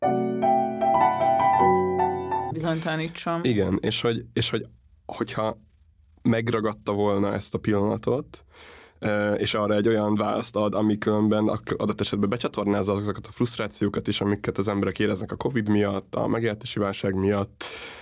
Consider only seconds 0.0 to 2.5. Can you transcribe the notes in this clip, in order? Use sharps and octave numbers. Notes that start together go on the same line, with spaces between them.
C3 F#3 A3 D5 F#5
E5 G5
E5 G5
B5
F#5 A5
E5 G5
G5 B5
A5
F#2 F#3 B3 G5 B5
F#5 A5
A5